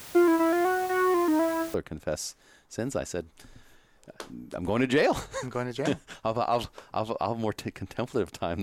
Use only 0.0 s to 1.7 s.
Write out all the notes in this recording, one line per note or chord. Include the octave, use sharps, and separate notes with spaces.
F4
E4
E4
F4
F#4
F#4
F4
D#4
E4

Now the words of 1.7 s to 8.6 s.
or confess sins?" I said, I'm going to jail. I'm going to jail. I'll, I'll, I'll, I'll, have more t- contemplative time